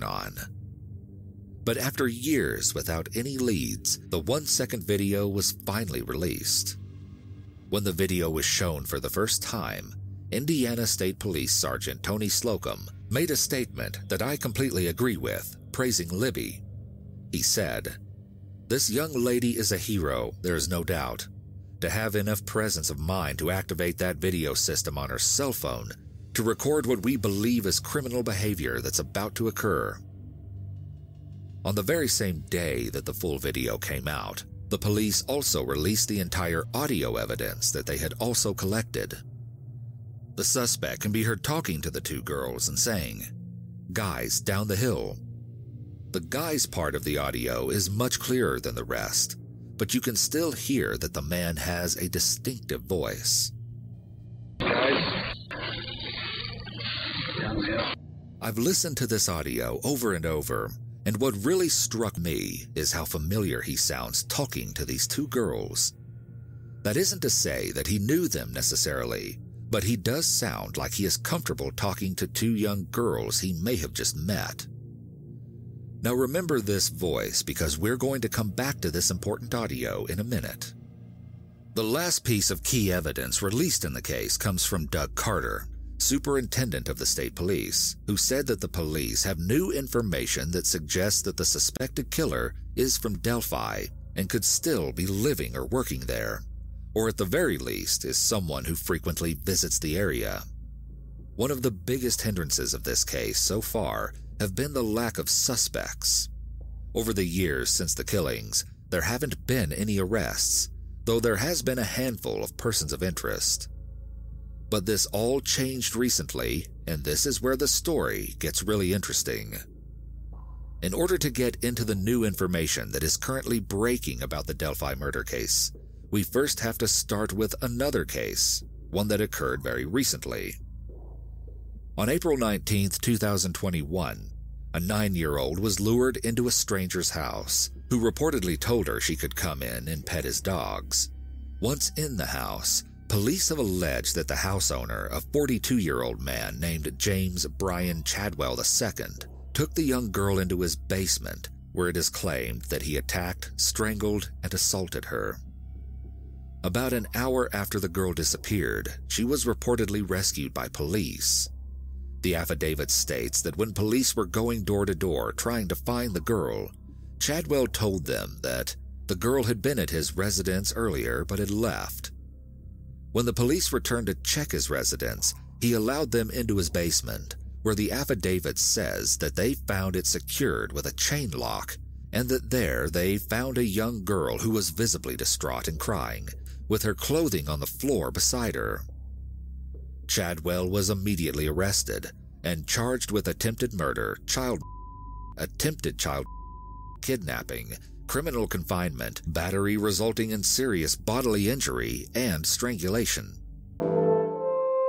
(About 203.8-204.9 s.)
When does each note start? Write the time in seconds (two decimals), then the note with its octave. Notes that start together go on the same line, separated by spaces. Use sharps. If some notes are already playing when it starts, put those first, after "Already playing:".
Already playing: G2 E3 A3
203.93 A4
204.33 C5